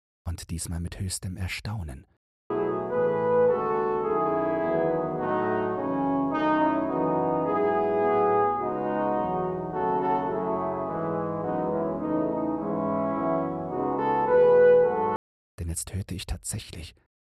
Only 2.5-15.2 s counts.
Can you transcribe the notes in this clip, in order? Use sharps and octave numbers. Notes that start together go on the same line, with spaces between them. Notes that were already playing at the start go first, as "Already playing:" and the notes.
Already playing: B2 F#3 A3 E4 G#4
A2 E3 A3 G#4 B4
D#2 C#3 G#3 F#4 A4
F#2 D#3 A3 E4 G#4
E2 D#3 F#3 B3
A2 F#3 A3 D#4 F#4
F#2 C#3 E3 C#4
F#2 D#3 A3 D#4
C#4 E4
F#2 C#3 E3 B3 D#4 F#4
G#2 F#3 B3 E4 G#4
A2 F#3 B3
C#2 C#3 G#3 B3 D#4 F#4
E2 B2 F#3
D#2 C#3 F#3 A3 F#4 A4
F#4 A4
F#2 C#3 F#3 A3 E4 G#4
G#2 E3 G#3
F#2 E3 G#3 B3 D#4 F#4
C#4 E4
E2 C#3 E3 A3 D#4
D#4
G#2 E3 G#3 C#4 E4
F#2 E3 B3
C#2 C#3 G#3 B3 D#4 F#4
F#4 A4
E2 B2 A3 G#4 B4
G#2 F#3 F#4 A4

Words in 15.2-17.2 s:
denn jetzt hörte ich tatsächlich,